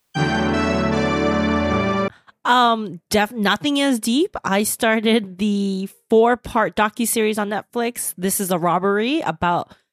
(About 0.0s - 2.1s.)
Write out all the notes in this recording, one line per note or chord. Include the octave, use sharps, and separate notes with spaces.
E2 D3 F#3 A3 G5 G6
E5 E6
D5 D6
A2 G3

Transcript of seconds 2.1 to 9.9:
Um, def- nothing is deep. I started the four part docu series on Netflix. This is a robbery about